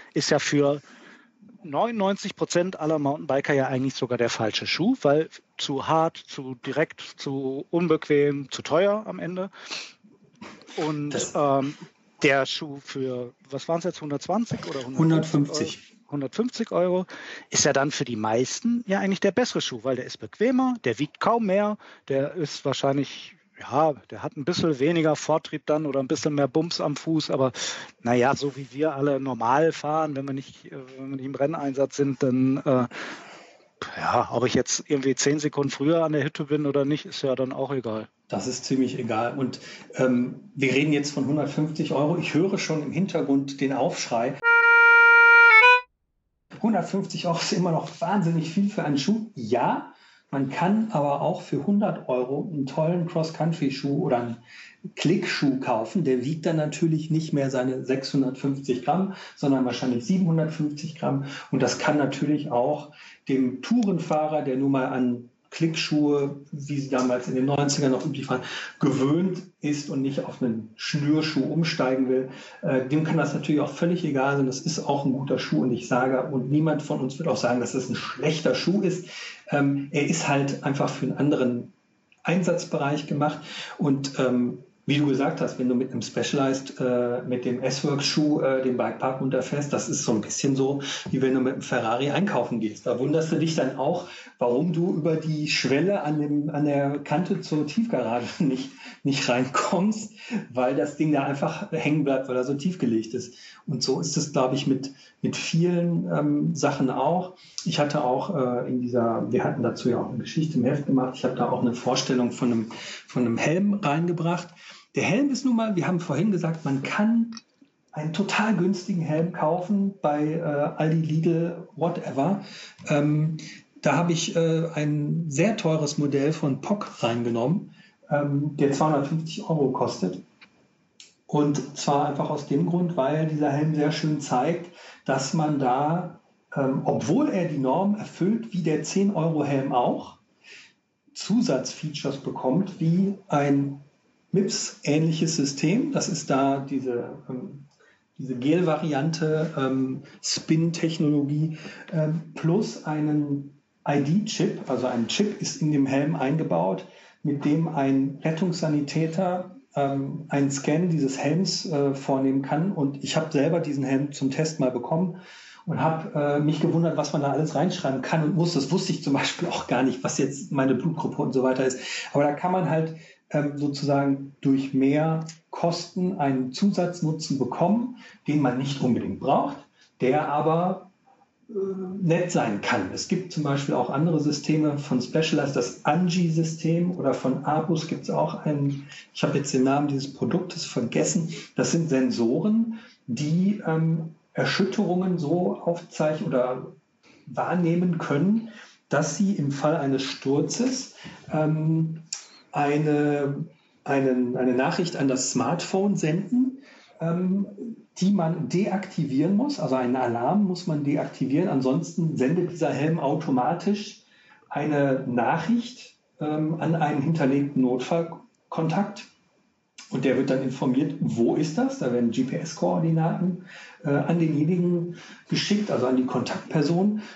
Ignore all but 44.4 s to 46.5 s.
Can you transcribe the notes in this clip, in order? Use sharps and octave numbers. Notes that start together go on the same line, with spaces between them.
A#4
A#4
A4
B4